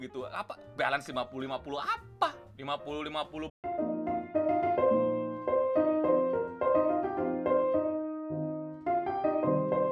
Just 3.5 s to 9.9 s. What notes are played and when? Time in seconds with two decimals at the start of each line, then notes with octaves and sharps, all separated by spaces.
3.64 F4 F5
3.78 F3 A#3 D#4 F4 D#5
4.07 F4 F5
4.34 D#4 D#5
4.49 F4 F5
4.63 F4 F5
4.78 C5
4.91 A#2 F3 D#4
5.48 C5
5.76 D#4 D#5
6.04 F3 C4 F4 C5
6.33 A#4
6.61 C5
6.75 D#4 D#5
6.89 F4 F5
7.03 G4 G5
7.17 F3 C4 D#4 F4 F5
7.46 C5
7.74 D#4 D#5
8.30 D#3 C4 F4
8.86 F4 F5
9.06 G4 G5
9.24 D#4 D#5
9.43 C3 D#3 G3 C5
9.72 C5